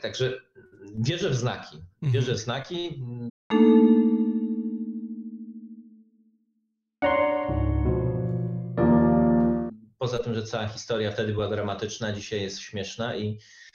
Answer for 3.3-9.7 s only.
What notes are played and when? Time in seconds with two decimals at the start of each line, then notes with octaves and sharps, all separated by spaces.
3.50 A3 A#3 D4 D#4 A4
7.02 D4 C#5 F#5 A#5 C6
7.49 C#2 G#2
7.85 B2 F3
8.78 D#2 F3 A#3 D5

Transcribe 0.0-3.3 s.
Także wierzę w znaki. Mhm. Wierzę w znaki.